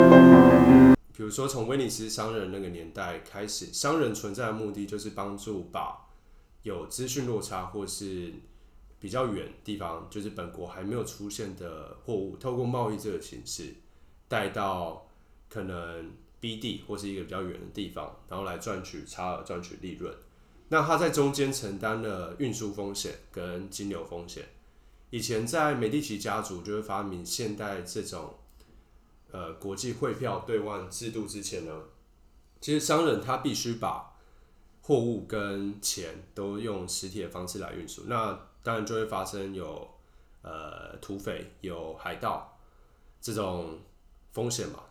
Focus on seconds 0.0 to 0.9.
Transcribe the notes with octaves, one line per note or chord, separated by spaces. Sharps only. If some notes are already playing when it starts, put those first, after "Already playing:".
Already playing: C3 F3 E4 C5
C3 C5
E2
E2
C3